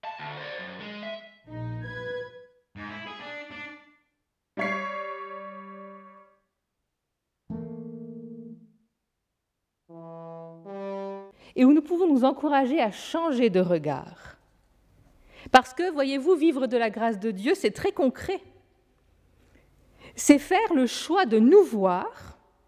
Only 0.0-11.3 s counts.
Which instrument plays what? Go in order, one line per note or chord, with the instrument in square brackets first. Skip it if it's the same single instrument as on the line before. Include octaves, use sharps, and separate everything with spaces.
[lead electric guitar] A5
D2
C5 D5
F#2
G#3
E5
[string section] A#1 D#4
B4 G#6
[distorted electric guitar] G#2
E4
G#4
D4
D4
[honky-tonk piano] G3 C#5 C7
[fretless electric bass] E3 A3 A#3
[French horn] E3
G3